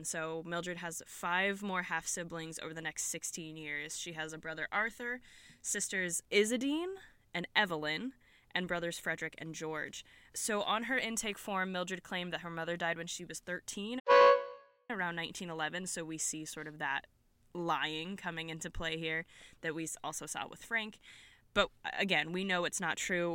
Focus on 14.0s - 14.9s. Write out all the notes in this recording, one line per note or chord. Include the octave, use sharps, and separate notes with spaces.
B4 C#5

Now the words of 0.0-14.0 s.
So Mildred has five more half siblings over the next 16 years. She has a brother Arthur, sisters Isadine and Evelyn, and brothers Frederick and George. So on her intake form, Mildred claimed that her mother died when she was 13,